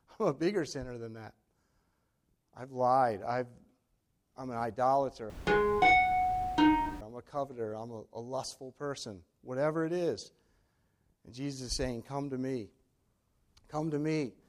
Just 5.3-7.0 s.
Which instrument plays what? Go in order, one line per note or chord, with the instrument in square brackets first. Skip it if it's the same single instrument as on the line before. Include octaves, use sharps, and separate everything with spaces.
[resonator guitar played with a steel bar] G#3
F#5
D#4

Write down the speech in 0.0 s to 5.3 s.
I'm a bigger sinner than that. I've lied. I've, I'm an idolater.